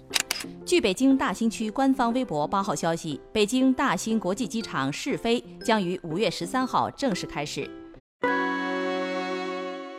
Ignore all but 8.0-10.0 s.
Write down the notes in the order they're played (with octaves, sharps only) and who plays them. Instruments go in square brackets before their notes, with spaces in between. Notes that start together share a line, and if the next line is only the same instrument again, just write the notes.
[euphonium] F#3 [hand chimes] C#4 G#6 [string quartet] E4 F#4 C#5 [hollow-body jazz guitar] B4